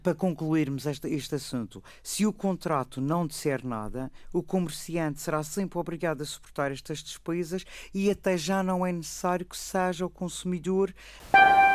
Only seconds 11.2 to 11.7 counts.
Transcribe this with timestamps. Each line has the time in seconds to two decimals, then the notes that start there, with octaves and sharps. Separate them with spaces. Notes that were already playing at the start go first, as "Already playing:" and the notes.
11.34 G5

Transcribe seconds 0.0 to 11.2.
para concluirmos este, este, assunto, se o contrato não disser nada, o comerciante será sempre obrigado a suportar estas despesas e até já não é necessário que seja o consumidor